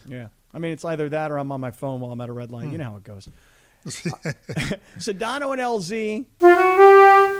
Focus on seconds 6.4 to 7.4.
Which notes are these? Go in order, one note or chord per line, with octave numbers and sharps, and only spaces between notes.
F4
F#4
G4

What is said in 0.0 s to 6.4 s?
Yeah. I mean, it's either that or I'm on my phone while I'm at a red light. You hmm. know how it goes. Sedano and LZ